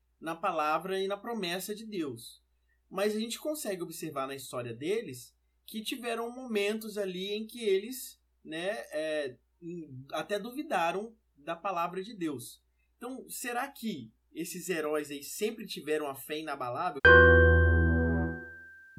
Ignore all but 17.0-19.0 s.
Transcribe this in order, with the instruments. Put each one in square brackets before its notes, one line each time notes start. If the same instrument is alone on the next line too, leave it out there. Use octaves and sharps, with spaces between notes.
[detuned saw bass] E2 [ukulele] F4 F#4 B4 [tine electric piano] G6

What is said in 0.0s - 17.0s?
na palavra e na promessa de Deus. Mas a gente consegue observar na história deles que tiveram momentos ali em que eles né, é, até duvidaram da palavra de Deus. Então, será que esses heróis aí sempre tiveram a fé inabalável?